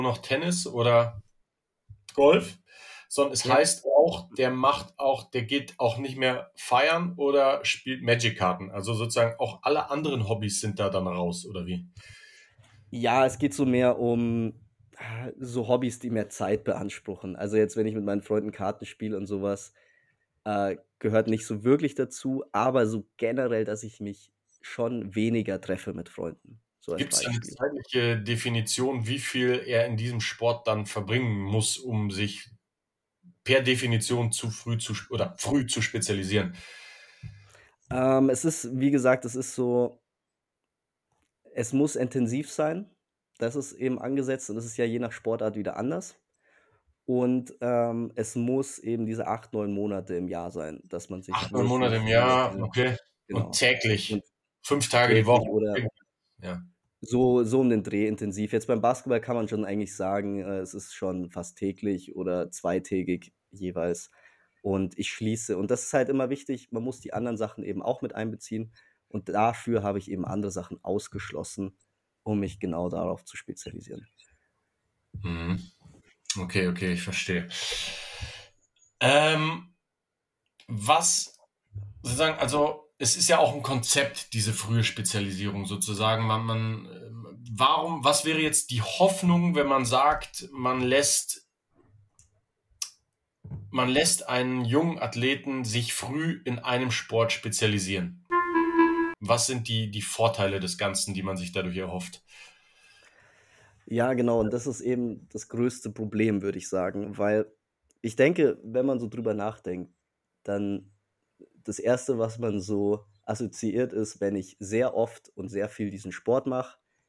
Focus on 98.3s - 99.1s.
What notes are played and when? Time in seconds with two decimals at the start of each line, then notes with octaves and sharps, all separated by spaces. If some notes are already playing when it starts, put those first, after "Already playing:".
98.31 F4
98.54 E4
98.78 E4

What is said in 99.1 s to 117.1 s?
Was sind die, die Vorteile des Ganzen, die man sich dadurch erhofft? Ja, genau. Und das ist eben das größte Problem, würde ich sagen, weil ich denke, wenn man so drüber nachdenkt, dann das erste, was man so assoziiert ist, wenn ich sehr oft und sehr viel diesen Sport mache,